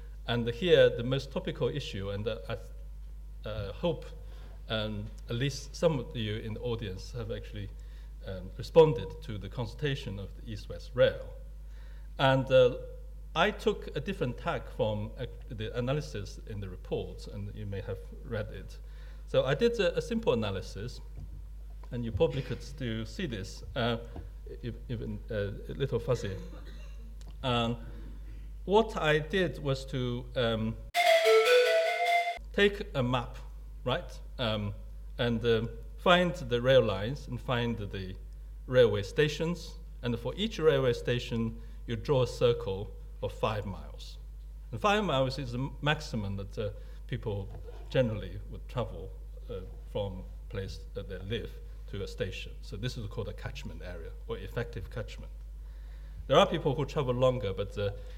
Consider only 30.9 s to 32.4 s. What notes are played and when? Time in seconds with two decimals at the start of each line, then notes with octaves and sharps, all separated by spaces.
30.95 F5
31.05 E5
31.25 A4
31.45 B4
31.65 E5
31.85 F5
32.05 F5